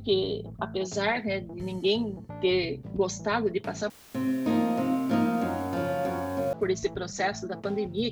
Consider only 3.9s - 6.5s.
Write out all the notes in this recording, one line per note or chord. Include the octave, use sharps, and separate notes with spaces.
C3
F3 A#3 D#4
C3
F3 A#3 D#4
F#2
C#3 F3
F#2
C#3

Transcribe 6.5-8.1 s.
por esse processo da pandemia,